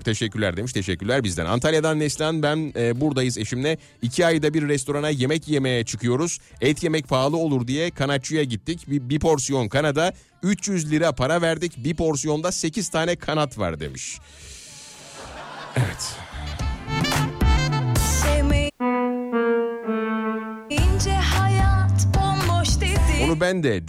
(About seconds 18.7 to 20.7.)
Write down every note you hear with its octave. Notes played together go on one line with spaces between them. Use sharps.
B3
A#3
A3